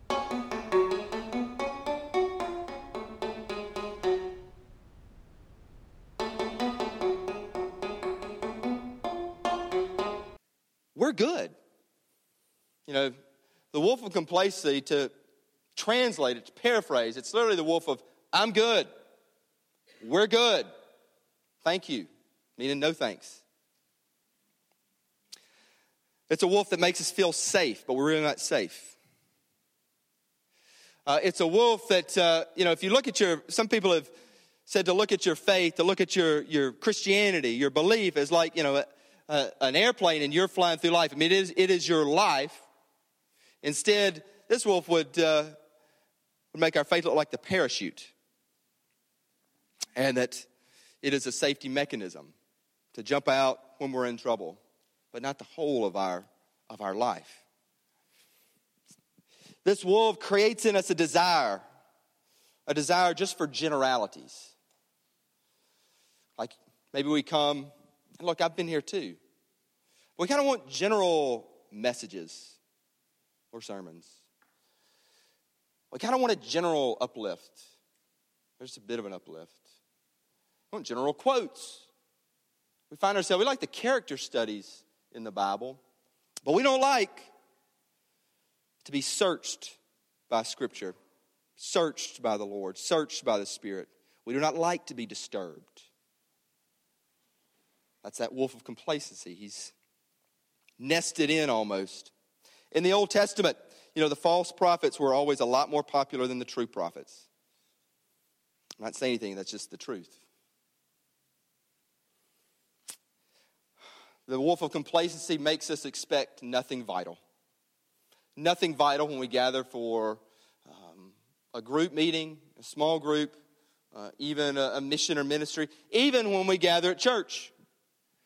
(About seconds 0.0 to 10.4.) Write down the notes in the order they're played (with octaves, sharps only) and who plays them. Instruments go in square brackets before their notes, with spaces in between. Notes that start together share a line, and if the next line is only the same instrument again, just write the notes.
[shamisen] C#4
B3
A3
F#3
G#3
A3
B3
C#4
D4
F#4
F4
C#4
A3
A3
G#3
G#3
F#3
A3
A3
B3
A3
F#3
G#3
F#3
G#3
F#3
G#3
A3
B3
F4
F4
F#3
G#3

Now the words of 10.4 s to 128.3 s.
We're good. You know, the wolf of complacency, to translate it, to paraphrase, it's literally the wolf of, I'm good. We're good. Thank you. Meaning no thanks. It's a wolf that makes us feel safe, but we're really not safe. Uh, it's a wolf that, uh, you know, if you look at your, some people have said to look at your faith, to look at your, your Christianity, your belief as like, you know, a, a, an airplane and you're flying through life. I mean, it is, it is your life Instead, this wolf would, uh, would make our faith look like the parachute, and that it is a safety mechanism to jump out when we're in trouble, but not the whole of our, of our life. This wolf creates in us a desire, a desire just for generalities. Like maybe we come, and look, I've been here too. We kind of want general messages or sermons. We kind of want a general uplift. There's a bit of an uplift. We want general quotes. We find ourselves, we like the character studies in the Bible, but we don't like to be searched by Scripture, searched by the Lord, searched by the Spirit. We do not like to be disturbed. That's that wolf of complacency. He's nested in almost. In the Old Testament, you know, the false prophets were always a lot more popular than the true prophets. I'm not saying anything, that's just the truth. The wolf of complacency makes us expect nothing vital. Nothing vital when we gather for um, a group meeting, a small group, uh, even a, a mission or ministry, even when we gather at church.